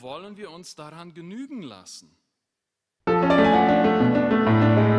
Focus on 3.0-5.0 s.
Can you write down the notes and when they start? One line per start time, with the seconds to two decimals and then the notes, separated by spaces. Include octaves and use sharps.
3.07 F3 A4
3.23 C#4
3.30 D5
3.38 A3
3.44 G#5
3.53 F3 F#5
3.69 D4
3.84 A3
4.00 B2
4.15 D4
4.31 A3
4.47 A2
4.62 D4
4.77 G#3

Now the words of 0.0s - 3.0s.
wollen wir uns daran genügen lassen.